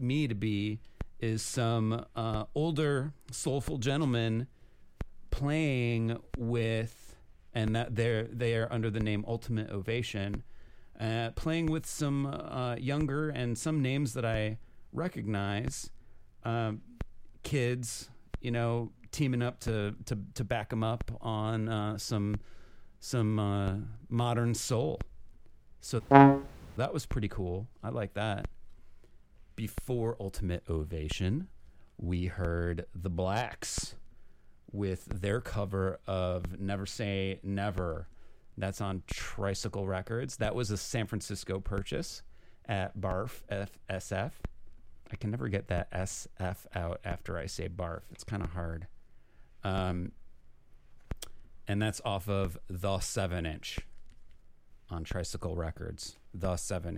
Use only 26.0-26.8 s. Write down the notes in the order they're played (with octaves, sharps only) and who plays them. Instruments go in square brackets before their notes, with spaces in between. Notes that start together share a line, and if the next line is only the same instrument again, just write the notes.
[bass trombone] C#3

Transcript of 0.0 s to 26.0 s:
me to be is some uh, older, soulful gentlemen playing with, and that they're, they are under the name Ultimate Ovation, uh, playing with some uh, younger and some names that I recognize. Um, kids, you know, teaming up to to to back them up on uh, some some uh, modern soul. So